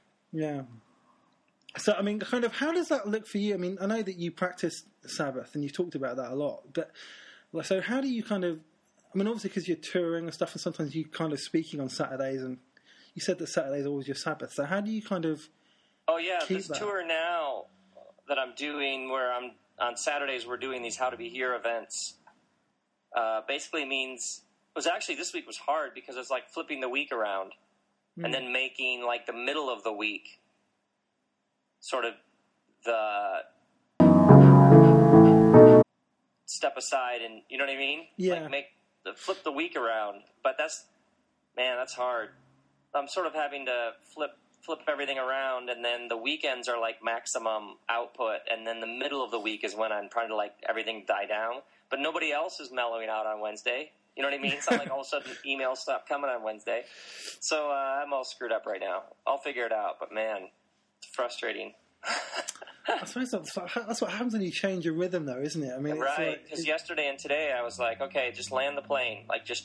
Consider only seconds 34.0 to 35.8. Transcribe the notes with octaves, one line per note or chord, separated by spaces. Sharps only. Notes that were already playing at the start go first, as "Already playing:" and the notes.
Already playing: F#2 E3 B3 D#4
C#2 C#3 F#3
C#3 E3 A3
A2 E3 A3
B2 A3 D#4 A4